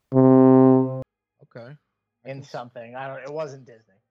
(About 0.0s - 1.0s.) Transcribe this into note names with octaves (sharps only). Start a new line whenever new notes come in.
C3